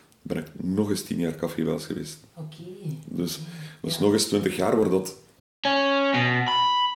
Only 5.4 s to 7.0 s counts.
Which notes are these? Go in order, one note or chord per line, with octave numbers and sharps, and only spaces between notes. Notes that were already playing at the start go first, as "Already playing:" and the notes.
C#4
B2
B5